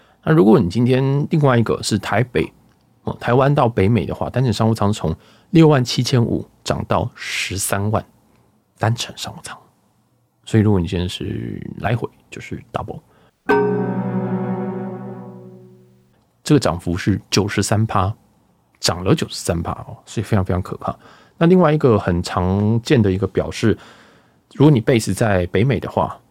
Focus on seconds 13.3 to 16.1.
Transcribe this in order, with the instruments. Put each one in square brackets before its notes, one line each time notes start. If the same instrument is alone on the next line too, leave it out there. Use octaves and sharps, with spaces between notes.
[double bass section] B2 F#3 G3 [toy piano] C#4 G#4 A#5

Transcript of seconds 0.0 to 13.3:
那如果你今天另外一个是台北哦，台湾到北美的话，单程商务舱从六万七千五涨到十三万，单程商务舱。所以如果你现在是来回，就是 double，